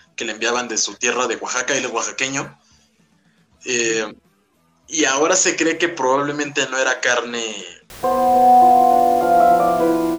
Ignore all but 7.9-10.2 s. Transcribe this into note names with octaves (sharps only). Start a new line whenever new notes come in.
B3 C5
B3
F4
D4
F3 F5
E5
F3
D5
E4 B4